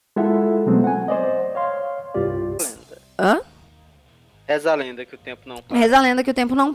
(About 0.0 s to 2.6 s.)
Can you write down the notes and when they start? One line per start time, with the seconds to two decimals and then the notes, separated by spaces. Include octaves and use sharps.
0.16 G#3 E4 F4 A4 E5 F#5
0.66 B2 F#3 G#3 A3 B3 C4
0.84 F#5 G#5
1.08 C5 D5 D#5
1.55 C#5 F5 C6
2.14 C2 G2 F4 G4 D5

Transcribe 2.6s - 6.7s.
lenda. Hã? Reza a lenda que o tempo não para. Reza a lenda que o tempo não